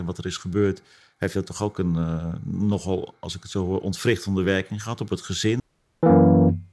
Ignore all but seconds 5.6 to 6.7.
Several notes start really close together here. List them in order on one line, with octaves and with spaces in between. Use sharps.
E3 A#3 F#2